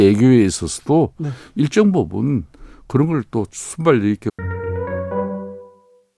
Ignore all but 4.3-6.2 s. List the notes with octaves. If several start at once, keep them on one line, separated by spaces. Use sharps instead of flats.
F#2 A#4
A#4
F#2 A#4
B4
F#2 C#5
G3 B4